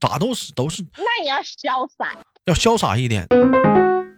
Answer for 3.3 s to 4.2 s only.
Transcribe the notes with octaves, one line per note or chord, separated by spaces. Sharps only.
B3
C4
C5
G#3
F#4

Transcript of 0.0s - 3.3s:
咋都是都是？那也要潇洒，要潇洒一点。